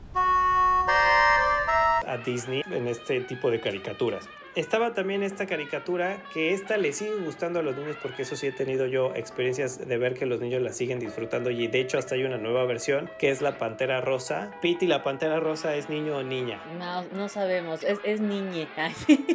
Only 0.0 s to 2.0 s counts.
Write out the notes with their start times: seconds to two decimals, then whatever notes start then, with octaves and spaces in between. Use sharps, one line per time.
0.15 F#4
0.88 C5 D5 A#5 C6
1.40 D5
1.68 E5 A#5